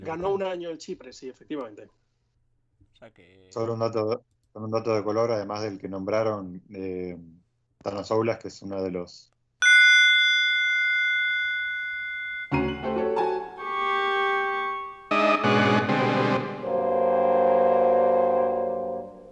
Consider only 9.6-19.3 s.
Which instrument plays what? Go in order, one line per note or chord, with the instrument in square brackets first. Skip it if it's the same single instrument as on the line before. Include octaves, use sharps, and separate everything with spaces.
[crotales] F#6 C7
[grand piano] D2 C#4 F#4 A#5 C7 D#7
F#7
A3 G4 A4 C5
F#4 G4 A4 C#5
F#4 G#5 A5
[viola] G4 C#6
[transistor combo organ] G#3 D4 D#4 D#5 E5
G#2 B2 G#3 C#4 D4 F#5
B2 D3 G3 G#3 C4
[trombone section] G2 F#3 A#3 C5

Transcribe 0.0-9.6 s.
el Ganó europeo. un año el Chipre, sí, efectivamente. O sea que. Solo un dato, un dato de color, además del que nombraron eh, que es uno de los,